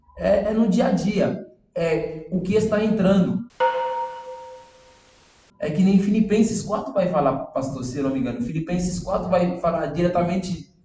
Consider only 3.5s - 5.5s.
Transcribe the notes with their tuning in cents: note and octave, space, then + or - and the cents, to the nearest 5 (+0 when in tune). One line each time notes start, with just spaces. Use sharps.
C5 -35 A#5 +0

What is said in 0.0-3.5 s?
é, é no dia a dia. É o que está entrando.